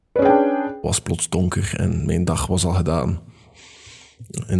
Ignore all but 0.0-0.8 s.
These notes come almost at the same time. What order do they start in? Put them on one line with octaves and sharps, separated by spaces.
B4 C#4 G#4 G5 D4